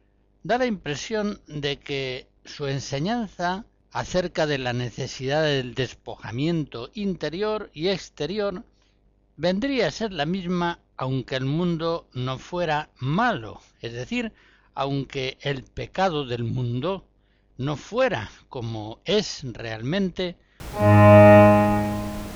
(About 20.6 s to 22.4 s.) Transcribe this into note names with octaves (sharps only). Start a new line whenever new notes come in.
G#2 G#3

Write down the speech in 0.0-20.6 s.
da la impresión de que su enseñanza acerca de la necesidad del despojamiento interior y exterior vendría a ser la misma aunque el mundo no fuera malo, es decir, aunque el pecado del mundo no fuera como es realmente